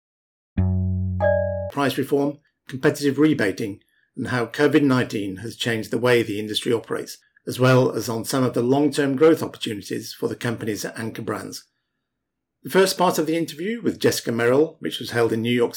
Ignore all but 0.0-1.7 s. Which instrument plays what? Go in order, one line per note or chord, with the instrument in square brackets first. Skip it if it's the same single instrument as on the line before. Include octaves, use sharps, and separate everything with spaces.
[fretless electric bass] F#2
[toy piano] D5 D#5 G#5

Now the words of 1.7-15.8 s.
price reform, competitive rebating, and how COVID-19 has changed the way the industry operates, as well as on some of the long-term growth opportunities for the company's anchor brands. The first part of the interview with Jessica Merrill, which was held in New York